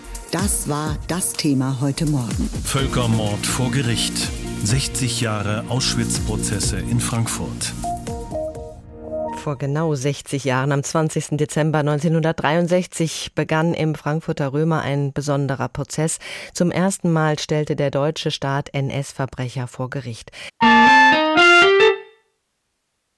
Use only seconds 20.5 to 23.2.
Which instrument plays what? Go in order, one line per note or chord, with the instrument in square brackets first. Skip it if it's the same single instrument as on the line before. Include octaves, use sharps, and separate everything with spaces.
[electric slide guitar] A#3 [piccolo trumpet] A5
[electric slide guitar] C4
D#4
[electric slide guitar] F4 [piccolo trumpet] F5
[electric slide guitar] G4
A4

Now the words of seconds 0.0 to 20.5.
Das war das Thema heute Morgen. Völkermord vor Gericht. 60 Jahre Auschwitz-Prozesse in Frankfurt. Vor genau 60 Jahren, am 20. Dezember 1963, begann im Frankfurter Römer ein besonderer Prozess. Zum ersten Mal stellte der deutsche Staat NS-Verbrecher vor Gericht.